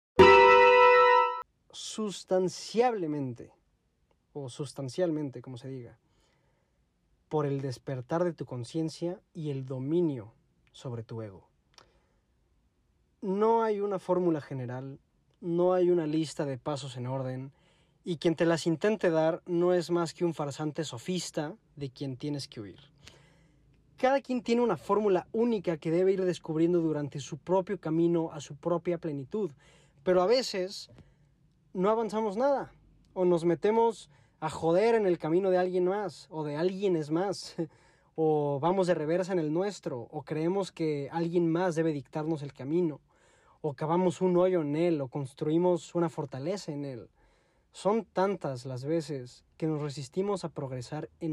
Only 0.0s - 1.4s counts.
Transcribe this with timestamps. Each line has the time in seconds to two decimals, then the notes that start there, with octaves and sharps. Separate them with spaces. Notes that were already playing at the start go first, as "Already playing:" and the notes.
0.19 G4 B4 A#5 B5 E6